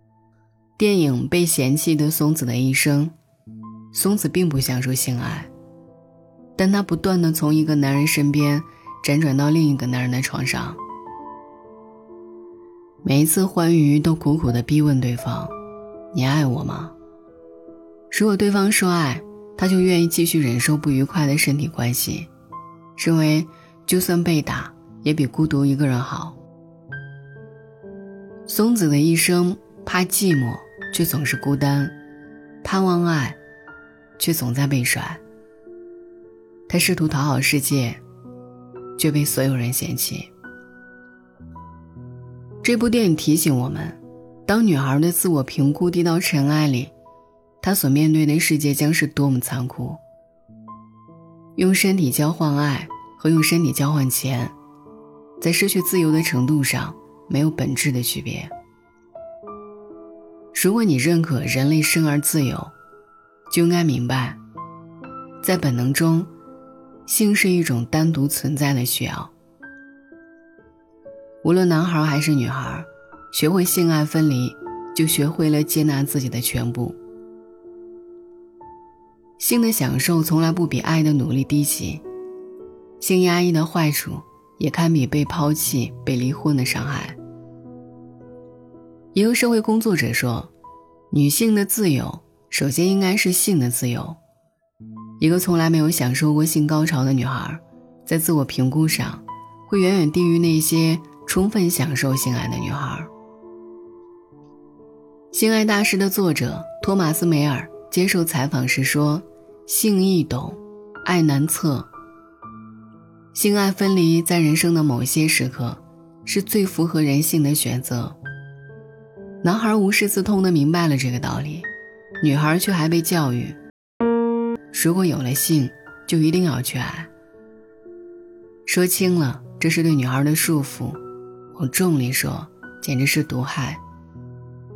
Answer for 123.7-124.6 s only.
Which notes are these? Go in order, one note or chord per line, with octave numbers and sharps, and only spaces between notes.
A#3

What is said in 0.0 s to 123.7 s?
电影《被嫌弃的松子的一生》，松子并不享受性爱，但她不断的从一个男人身边辗转到另一个男人的床上。每一次欢愉都苦苦的逼问对方：“你爱我吗？”如果对方说爱，他就愿意继续忍受不愉快的身体关系，认为就算被打也比孤独一个人好。松子的一生怕寂寞，却总是孤单；盼望爱，却总在被甩。他试图讨好世界，却被所有人嫌弃。这部电影提醒我们：当女孩的自我评估低到尘埃里，她所面对的世界将是多么残酷。用身体交换爱和用身体交换钱，在失去自由的程度上没有本质的区别。如果你认可人类生而自由，就应该明白，在本能中，性是一种单独存在的需要。无论男孩还是女孩，学会性爱分离，就学会了接纳自己的全部。性的享受从来不比爱的努力低级，性压抑的坏处也堪比被抛弃、被离婚的伤害。一个社会工作者说：“女性的自由，首先应该是性的自由。”一个从来没有享受过性高潮的女孩，在自我评估上，会远远低于那些。充分享受性爱的女孩，《性爱大师》的作者托马斯·梅尔接受采访时说：“性易懂，爱难测。性爱分离在人生的某些时刻是最符合人性的选择。”男孩无师自通的明白了这个道理，女孩却还被教育：